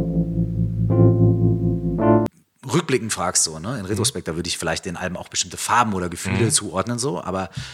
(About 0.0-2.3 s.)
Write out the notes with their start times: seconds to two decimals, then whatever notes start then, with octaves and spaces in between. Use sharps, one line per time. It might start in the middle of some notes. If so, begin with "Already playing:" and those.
Already playing: A1 A2 F3
0.89 A1 A2 F3 C4 F4
1.98 A2 A3 D4 F4